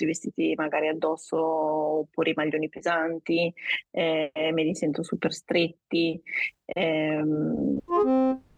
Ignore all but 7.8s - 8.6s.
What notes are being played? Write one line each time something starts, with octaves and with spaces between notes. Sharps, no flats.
F4
G#4
C4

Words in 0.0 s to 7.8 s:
i vestiti magari addosso oppure i maglioni pesanti, eh, me li sento super stretti, eh,